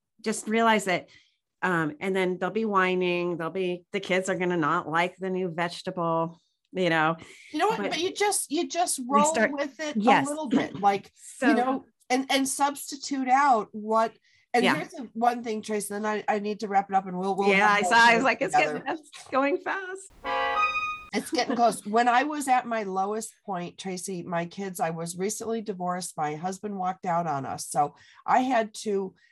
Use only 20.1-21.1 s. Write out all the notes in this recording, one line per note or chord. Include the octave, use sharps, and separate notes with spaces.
A#3 C#4 G4 C5 B5
D#6